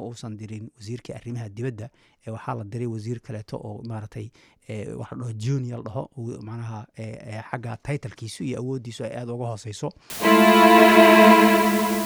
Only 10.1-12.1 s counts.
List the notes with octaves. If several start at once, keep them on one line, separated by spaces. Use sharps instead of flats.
G#3 A3 E4 F4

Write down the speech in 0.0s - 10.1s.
uusan dirin wasiirka arrimaha dibadda ee waxaa la diray wasiir kaleeto oo maaragtay eh, waxa la dhaho junior dhaho macnaha eh, eh, xagga taytalkiisu iyo awooddiisu ay aada uga hooseyso